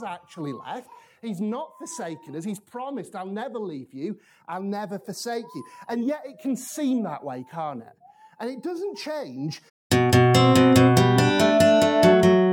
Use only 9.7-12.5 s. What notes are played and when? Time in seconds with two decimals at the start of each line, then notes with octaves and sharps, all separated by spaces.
9.91 B2
10.13 B2
10.34 C4
10.55 B2
10.76 B2
10.97 G3
11.18 D4
11.40 A3
11.60 D4
11.82 A3
12.03 F#3
12.23 F#3